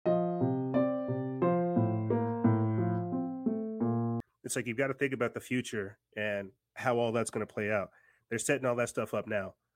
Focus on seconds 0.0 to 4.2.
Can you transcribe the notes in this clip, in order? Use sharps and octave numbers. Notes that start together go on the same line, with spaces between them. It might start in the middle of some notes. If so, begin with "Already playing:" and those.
F3 D#5
C3
C4 D5
C3
F3 C5
A2
A#3
A2
F3
C4
A3
A#2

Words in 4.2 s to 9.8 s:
It's like you've got to think about the future and how all that's going to play out. They're setting all that stuff up now.